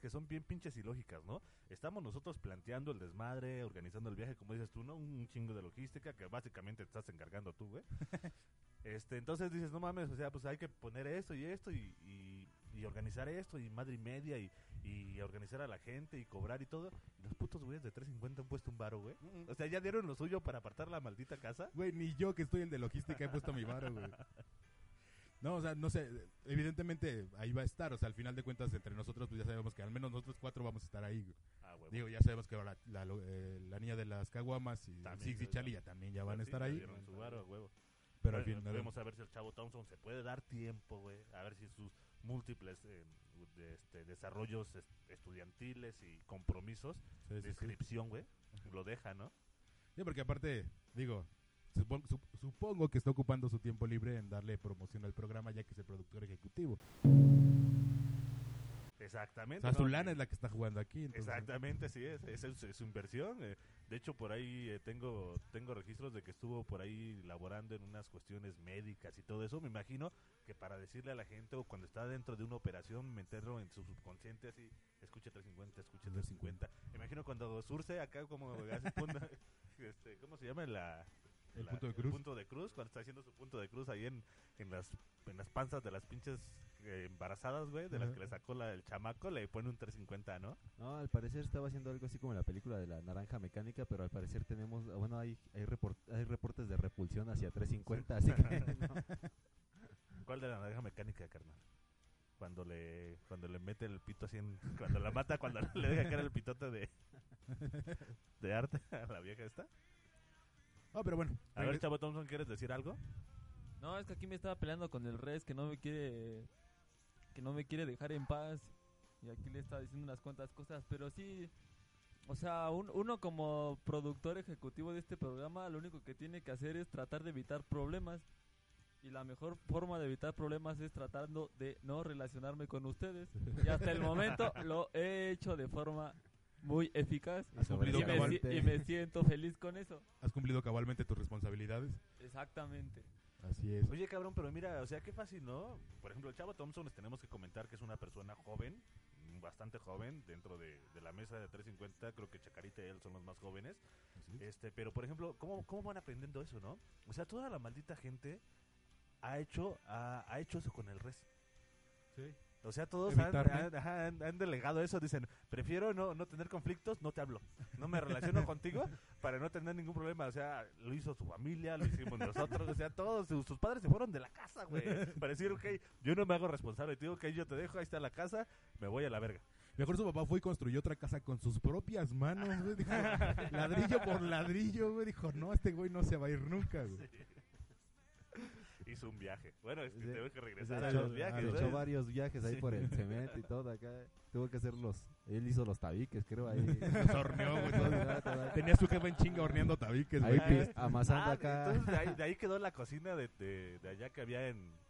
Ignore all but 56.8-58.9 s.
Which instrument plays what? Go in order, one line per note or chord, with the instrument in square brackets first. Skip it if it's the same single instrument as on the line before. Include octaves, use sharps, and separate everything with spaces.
[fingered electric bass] A#1 C#3 A#3 C#4